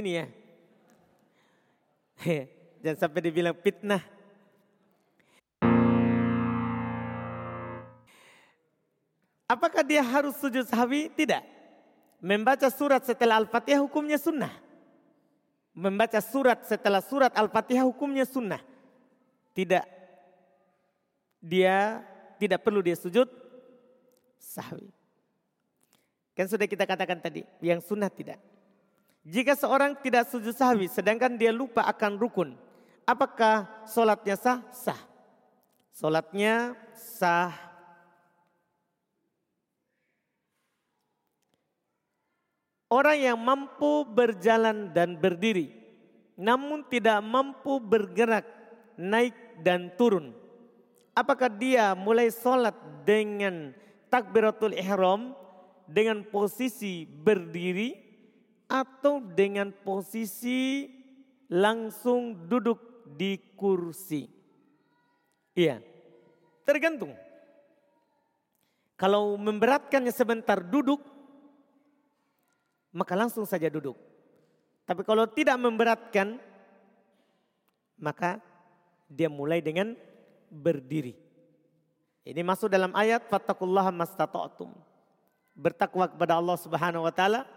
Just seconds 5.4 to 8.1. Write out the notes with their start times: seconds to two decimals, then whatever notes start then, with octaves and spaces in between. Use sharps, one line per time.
5.62 F2 A#2 A#3